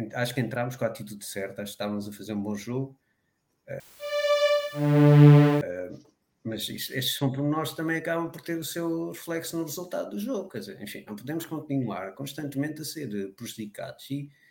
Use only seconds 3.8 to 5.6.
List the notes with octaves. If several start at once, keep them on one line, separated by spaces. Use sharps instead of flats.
D5
D3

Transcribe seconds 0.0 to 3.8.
acho que entramos com a atitude certa, acho que estávamos a fazer um bom jogo,